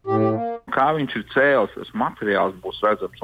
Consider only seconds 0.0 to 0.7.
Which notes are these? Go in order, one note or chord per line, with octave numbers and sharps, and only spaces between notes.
A2 G4
G4
A#3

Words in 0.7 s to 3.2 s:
kā viņš ir cēlis, tas materiāls būs redzams